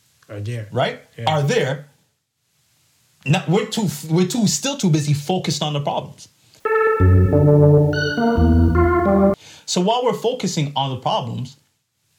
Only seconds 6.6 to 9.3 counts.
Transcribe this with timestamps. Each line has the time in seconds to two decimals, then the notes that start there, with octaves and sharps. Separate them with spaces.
6.65 A4
7.00 F#2
7.33 D3
7.93 F#6
8.17 A#3
8.37 E2
8.75 F4
9.05 G3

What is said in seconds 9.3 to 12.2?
So while we're focusing on the problems,